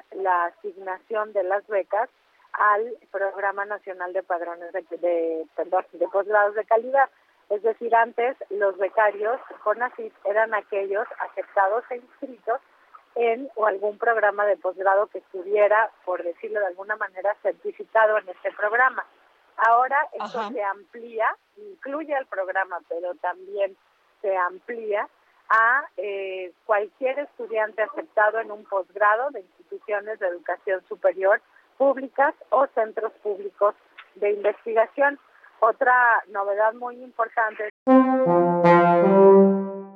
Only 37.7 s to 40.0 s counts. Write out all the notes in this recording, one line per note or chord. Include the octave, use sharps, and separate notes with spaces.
C4
F3
F3
G3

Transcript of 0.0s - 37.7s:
la asignación de las becas al Programa Nacional de Padrones de, de, perdón, de posgrados de calidad. Es decir, antes los becarios CONACYT eran aquellos aceptados e inscritos en o algún programa de posgrado que estuviera, por decirlo de alguna manera, certificado en este programa. Ahora esto Ajá. se amplía, incluye el programa, pero también se amplía a eh, cualquier estudiante aceptado en un posgrado de instituciones de educación superior públicas o centros públicos de investigación. Otra novedad muy importante,